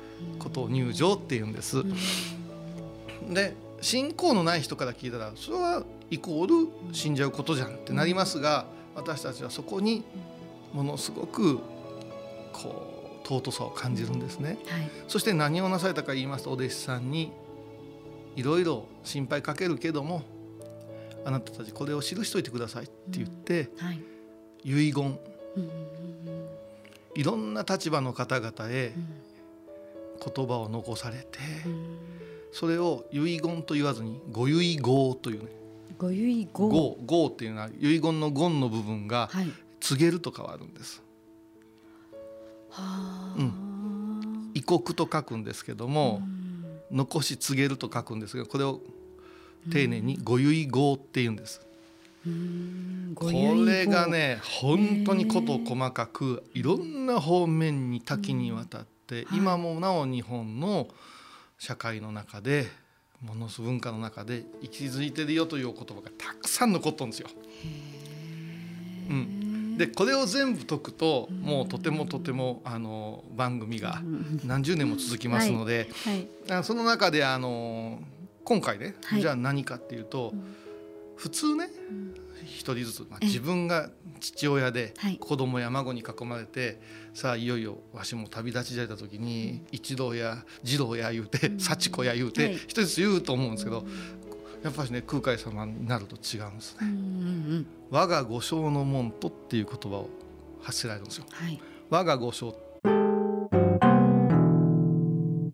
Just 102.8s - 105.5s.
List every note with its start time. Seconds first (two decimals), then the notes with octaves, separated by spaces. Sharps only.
102.85 G#3 G4 A4
103.52 G2 F3 F#4
103.82 C3 G3 A#3 B3 F#5 C6
104.30 B2 D3 E3